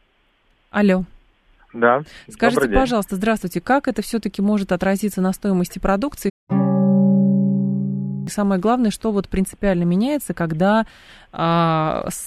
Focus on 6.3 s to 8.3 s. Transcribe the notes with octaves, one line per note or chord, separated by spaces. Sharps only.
C#3 G3 C#4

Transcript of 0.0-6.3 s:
Алло. Да. Скажите, пожалуйста, здравствуйте, как это все-таки может отразиться на стоимости продукции?